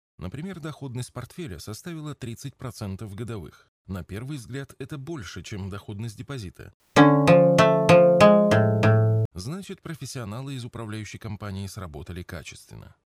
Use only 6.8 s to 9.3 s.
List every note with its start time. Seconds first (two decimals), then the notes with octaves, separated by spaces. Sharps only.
6.96 D3 C#4
7.27 F3
7.58 A3
7.89 F3
8.20 G#3
8.51 A2
8.83 A2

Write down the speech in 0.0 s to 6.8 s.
Например, доходность портфеля составила 30% годовых. На первый взгляд это больше, чем доходность депозита.